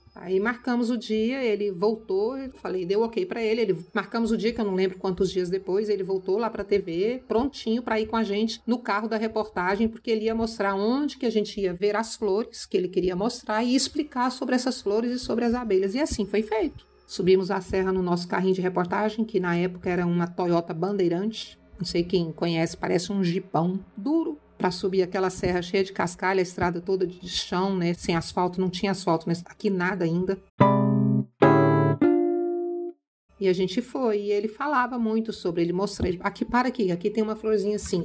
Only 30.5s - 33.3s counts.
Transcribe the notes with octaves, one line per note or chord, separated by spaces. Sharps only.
C3 G#3 D5 B5
A2 D3 C#4 E4 G4 G#4
D4 F4